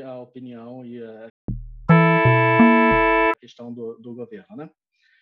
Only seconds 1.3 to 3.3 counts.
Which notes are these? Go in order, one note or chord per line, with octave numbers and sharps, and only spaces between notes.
D#1
E3 E4 A4
B2
A#3
E1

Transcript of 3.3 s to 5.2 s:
questão do, do governo. Né?